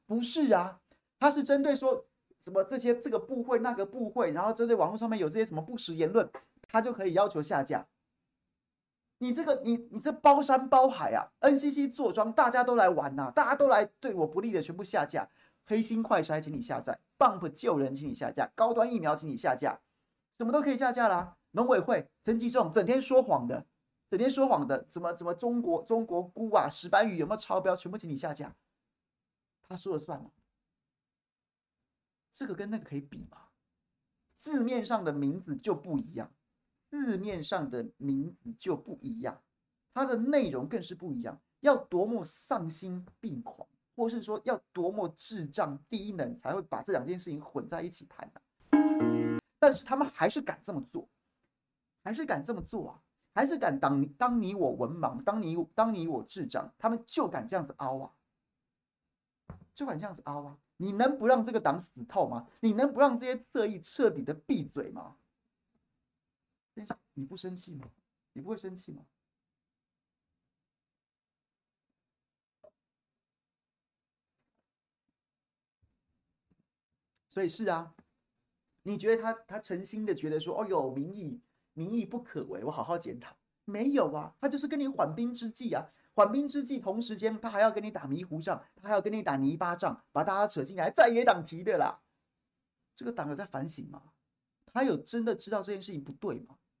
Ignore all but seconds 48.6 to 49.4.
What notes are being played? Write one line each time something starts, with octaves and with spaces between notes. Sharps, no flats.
D4 D#4
A#2